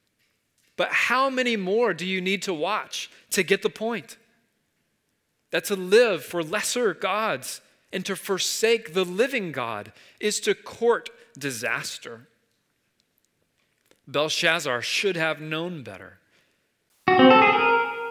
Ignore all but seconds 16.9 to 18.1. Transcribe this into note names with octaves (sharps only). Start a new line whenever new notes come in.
F#4
C4
A4
G#4
A#4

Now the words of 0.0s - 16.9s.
But how many more do you need to watch to get the point? That to live for lesser gods and to forsake the living God is to court disaster. Belshazzar should have known better.